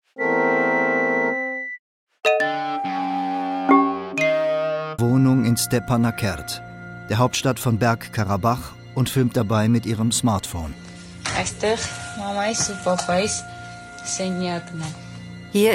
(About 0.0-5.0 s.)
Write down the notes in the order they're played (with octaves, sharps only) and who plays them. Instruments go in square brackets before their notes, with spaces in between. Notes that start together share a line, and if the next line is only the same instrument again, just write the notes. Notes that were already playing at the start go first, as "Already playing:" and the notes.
[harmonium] E2 A3 A#4 [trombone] C4 [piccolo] B6
[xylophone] A4 D#5 D#7 [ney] F#5
[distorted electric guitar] D3 [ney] G5 [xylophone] A6
[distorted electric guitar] F#2
[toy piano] C#4 G4
[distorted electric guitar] D#3 [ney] D#5 [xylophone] C7 D#7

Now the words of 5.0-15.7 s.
Wohnung in Stepanakert, der Hauptstadt von Bergkarabach, und filmt dabei mit ihrem Smartphone. Hier